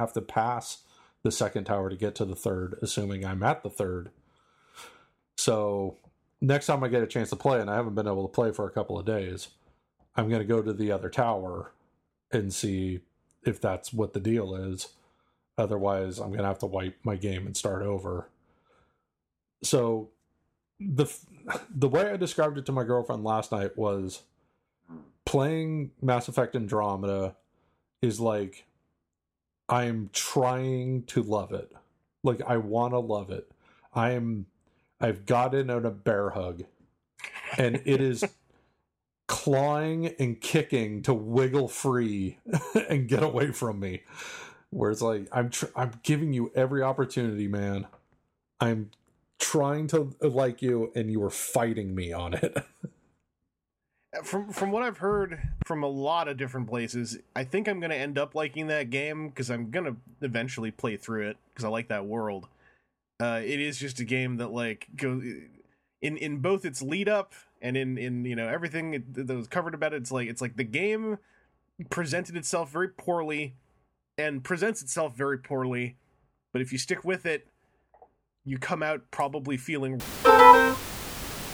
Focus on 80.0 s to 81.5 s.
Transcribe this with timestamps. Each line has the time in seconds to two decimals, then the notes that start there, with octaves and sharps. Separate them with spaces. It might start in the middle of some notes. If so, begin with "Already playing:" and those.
80.25 C4 F4 A4 A#4 C5
80.39 A4 B4
80.53 A#4 C5